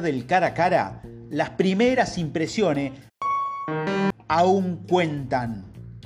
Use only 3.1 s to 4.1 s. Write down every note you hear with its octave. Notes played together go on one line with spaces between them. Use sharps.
C#6
D#3
G3